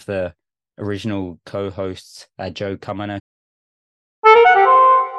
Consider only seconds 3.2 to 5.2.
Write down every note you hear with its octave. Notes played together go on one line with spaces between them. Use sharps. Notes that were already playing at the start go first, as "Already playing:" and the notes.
A4
A#4
F#5
G4
C5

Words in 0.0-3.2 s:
the original co-hosts, uh, Joe Kamana,